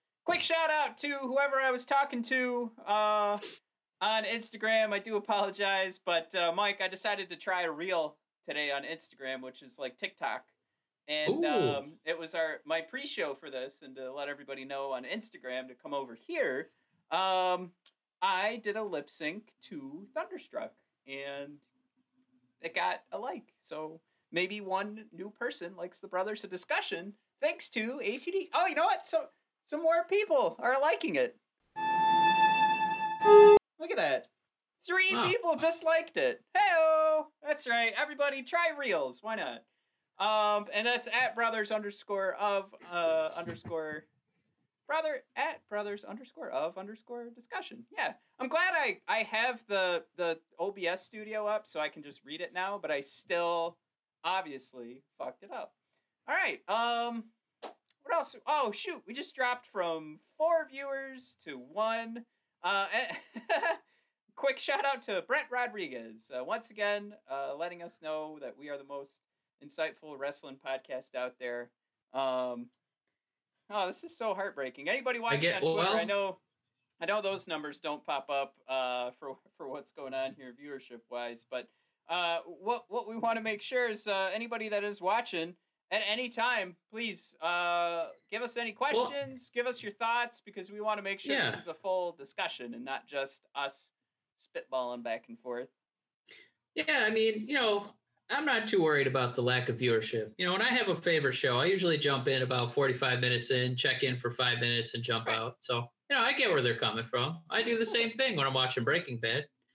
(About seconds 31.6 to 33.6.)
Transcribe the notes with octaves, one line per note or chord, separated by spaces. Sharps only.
A5
G#4 A5